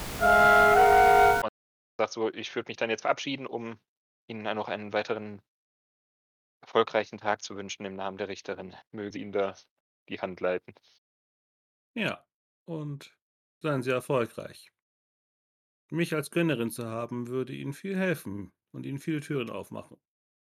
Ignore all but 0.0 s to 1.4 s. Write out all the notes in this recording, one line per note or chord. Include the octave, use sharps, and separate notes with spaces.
G#3 G#4 E5 F5
G#4 A#4 F5 F#5